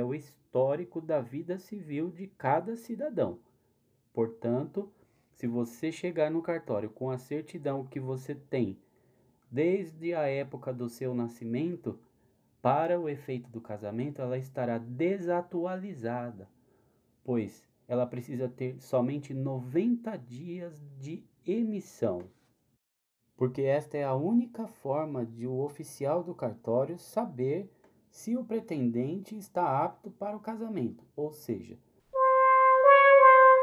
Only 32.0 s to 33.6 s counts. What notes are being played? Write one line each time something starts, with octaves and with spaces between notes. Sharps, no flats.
C5
C#5
C5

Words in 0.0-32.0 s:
o histórico da vida civil de cada cidadão. Portanto, Se você chegar no cartório com a certidão que você tem desde a época do seu nascimento, para o efeito do casamento, ela estará desatualizada, pois ela precisa ter somente 90 dias de emissão. Porque esta é a única forma de o oficial do cartório saber se o pretendente está apto para o casamento, ou seja,